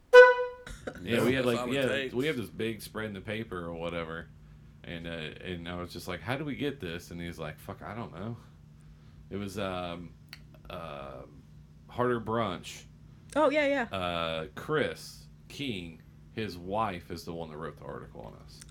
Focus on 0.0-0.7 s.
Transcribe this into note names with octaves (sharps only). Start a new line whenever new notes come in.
B4